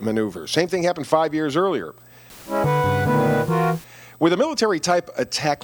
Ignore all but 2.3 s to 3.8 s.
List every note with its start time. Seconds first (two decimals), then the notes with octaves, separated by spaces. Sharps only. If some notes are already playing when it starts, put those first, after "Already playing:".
2.48 G#3 C#4 E4
2.64 D3 B4 F#5
2.84 G2 C#3
3.05 A#2 D3 D#3 A3 B3 B4
3.48 E3 F4 F#4 A#4